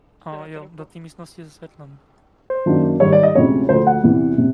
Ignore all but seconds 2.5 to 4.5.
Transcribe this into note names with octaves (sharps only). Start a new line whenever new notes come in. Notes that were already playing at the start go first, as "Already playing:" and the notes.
Already playing: C5
F#2 D#3 F#3 A#3 D4
G#2 D#3 G3 C#5
D5
D#5
D2 C3 F3 G#3 C#4 C#5
D2 D3 F3 A3 C5
F#5
E2 C3 E3
C3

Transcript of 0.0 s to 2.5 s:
A Jo, do té místnosti se světlem.